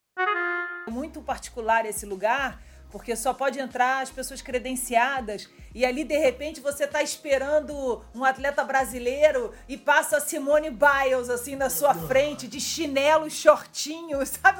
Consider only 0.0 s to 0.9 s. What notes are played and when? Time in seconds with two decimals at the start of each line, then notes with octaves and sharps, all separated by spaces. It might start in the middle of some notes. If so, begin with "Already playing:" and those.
0.18 F#4
0.26 G#4
0.35 F4